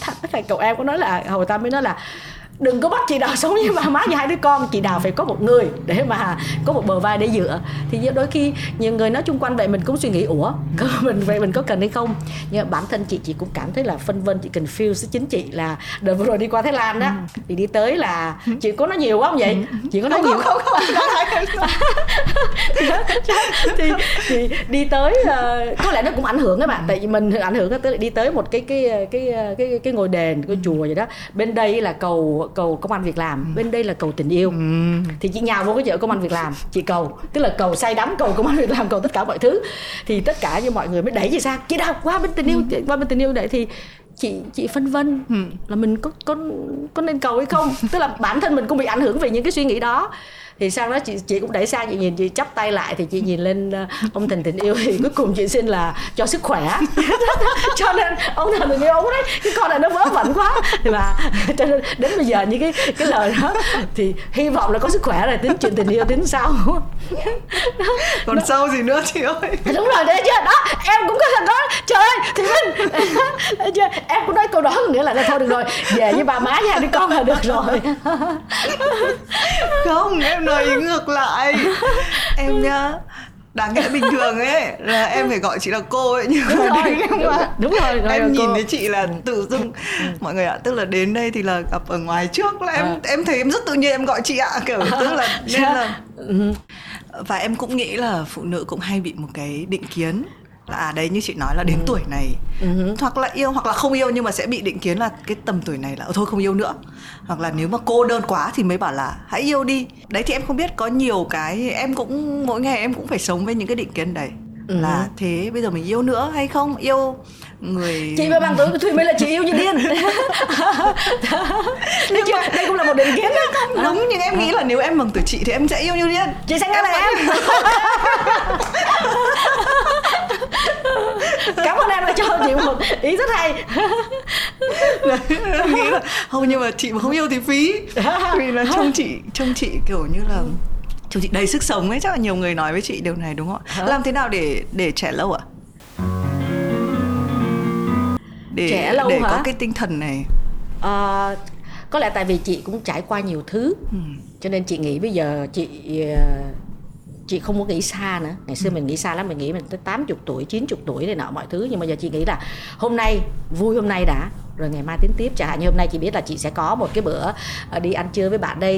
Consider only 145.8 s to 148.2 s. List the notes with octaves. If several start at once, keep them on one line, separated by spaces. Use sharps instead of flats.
F#2
C#3
C4
F3 C#4
A#3
C4
F#2 B3
C#3
B3
F3 A#3
A#3
F#2 B3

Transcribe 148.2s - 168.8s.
Để trẻ lâu để hả? có cái tinh thần này. À, có lẽ tại vì chị cũng trải qua nhiều thứ. Ừ. cho nên chị nghĩ bây giờ chị ờ, chị không có nghĩ xa nữa. Ngày xưa ừ. mình nghĩ xa lắm mình nghĩ mình tới 80 tuổi 90 tuổi này nọ mọi thứ. Nhưng mà giờ chị nghĩ là hôm nay vui hôm nay đã. Rồi ngày mai tính tiếp. Chẳng hạn như hôm nay chị biết là chị sẽ có một cái bữa ờ, đi ăn trưa với bạn đây.